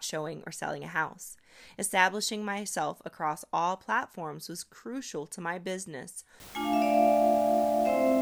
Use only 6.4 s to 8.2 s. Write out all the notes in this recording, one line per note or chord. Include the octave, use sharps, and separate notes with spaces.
A3 D4 F4 G#5
F5
E5
D5 F5
G#3 C4 E4 C5 E5